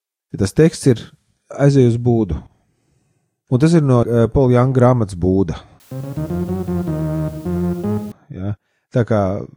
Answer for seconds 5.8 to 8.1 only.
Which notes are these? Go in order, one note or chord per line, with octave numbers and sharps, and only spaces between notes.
C3
C#3
D#2 D#3
F2 F3
F#2 F#3
F2 F3
D#2 D#3
F2 F3
G#2 G#3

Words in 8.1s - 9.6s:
Ja. Tā kā